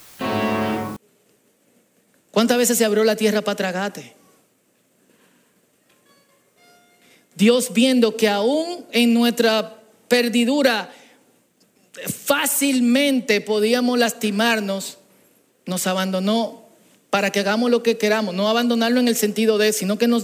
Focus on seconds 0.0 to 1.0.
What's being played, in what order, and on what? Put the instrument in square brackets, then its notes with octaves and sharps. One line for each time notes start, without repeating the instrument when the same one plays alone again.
[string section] D2 G#2 [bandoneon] D3 F#3 F#4 [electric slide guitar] A3 E4 [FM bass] C4